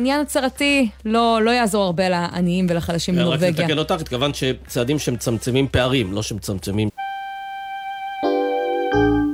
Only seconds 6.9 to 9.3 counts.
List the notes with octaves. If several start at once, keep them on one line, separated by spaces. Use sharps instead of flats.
G5
D4 F4 G4 B4
A1 D4 G#4 G6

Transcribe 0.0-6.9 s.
עניין הצהרתי לא, לא יעזור הרבה לעניים ולחלשים רק בנורבגיה. לתקן אותך, התכוונת שצעדים שמצמצמים פערים, לא שמצמצמים